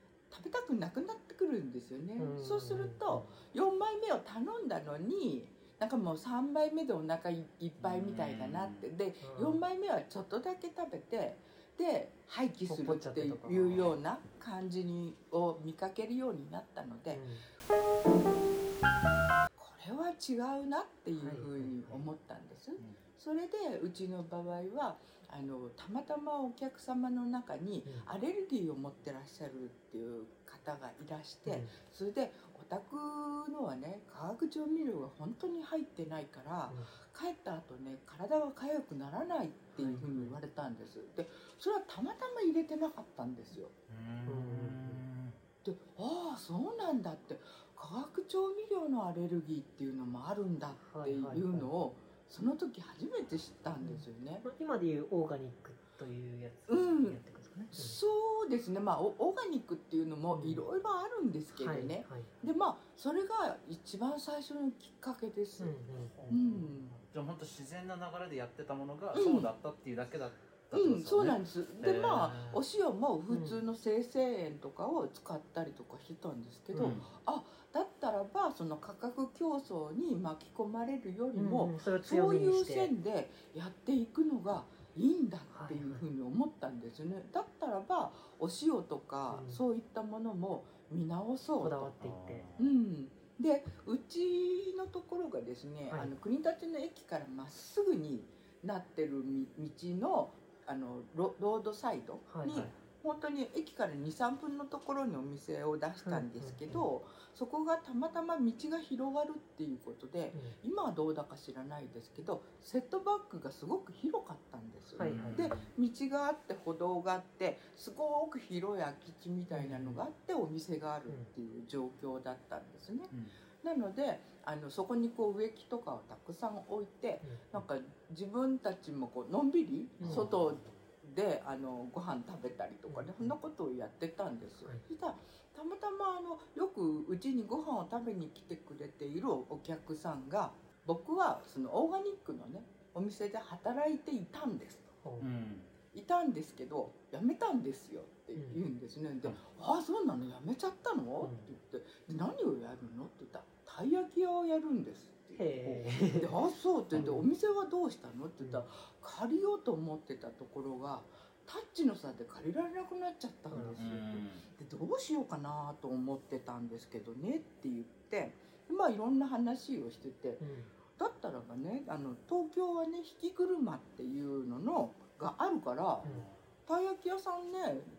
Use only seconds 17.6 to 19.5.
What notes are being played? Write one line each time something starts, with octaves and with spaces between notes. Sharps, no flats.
G#4 D#5
F3 F#3 A#3 D4 E4 A4
G4
C2 G#5 F6 G6
D#2 E5 F6
F5 C6 E6 F#6 G6